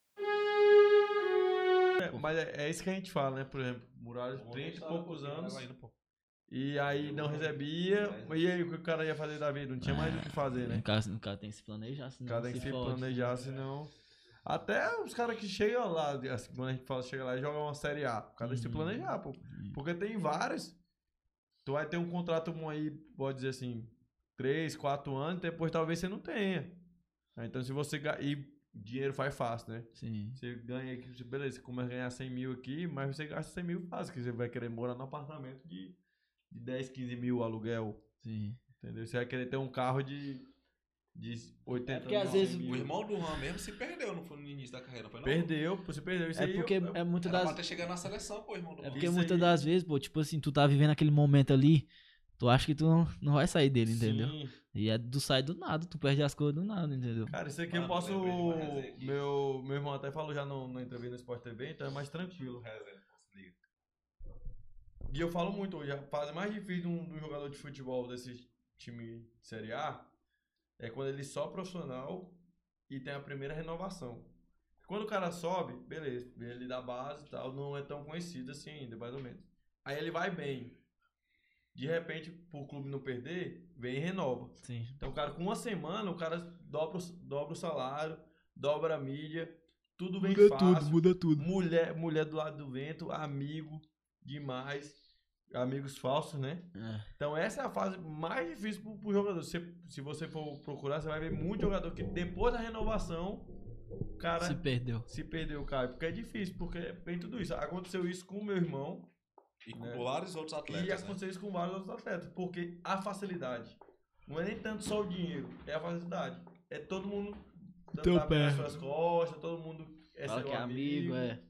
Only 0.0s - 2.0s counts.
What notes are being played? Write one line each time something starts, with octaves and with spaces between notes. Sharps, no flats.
G#4
F#4